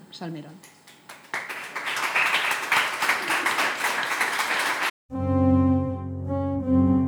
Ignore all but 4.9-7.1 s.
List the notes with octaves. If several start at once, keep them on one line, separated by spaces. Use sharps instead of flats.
F#2 C#3 C4
F#2 C#3
C#4
F#2 C#3 C4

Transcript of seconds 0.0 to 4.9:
Salmerón.